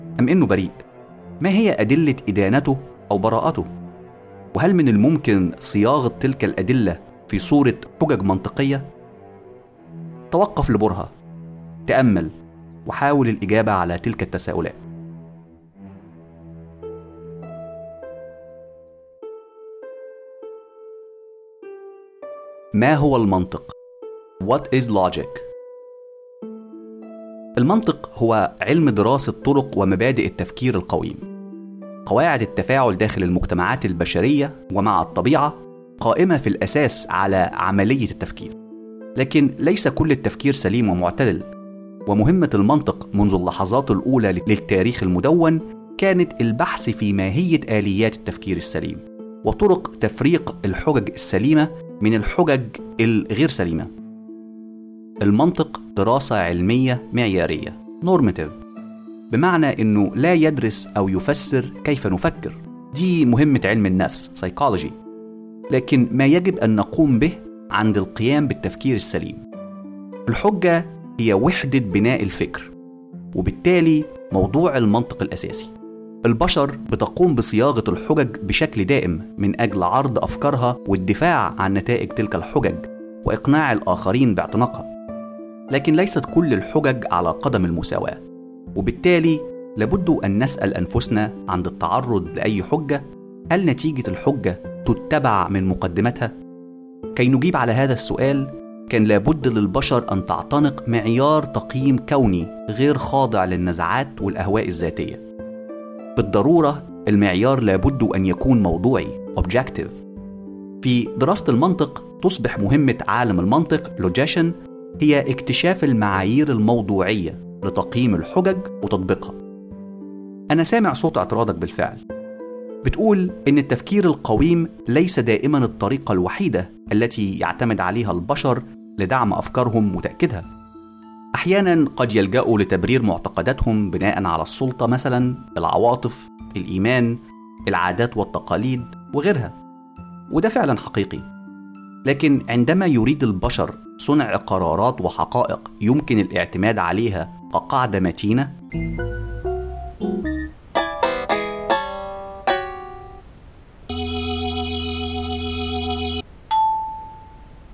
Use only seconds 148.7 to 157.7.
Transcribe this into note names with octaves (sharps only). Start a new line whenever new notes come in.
G#1 E3 A#3 C7
A1 G#2 F4 B4 F#6
C2 F#4 F5
F#3 G#3 B3 F4 F#4
C#2 D#4 A6 A#6
E4 D5 G#5
E3 G3 B3 C5
E3 G#3 G#4
G3 C#5 A5
F#4 G4 C#5 G5
E2 B3 G#4 F#5
A5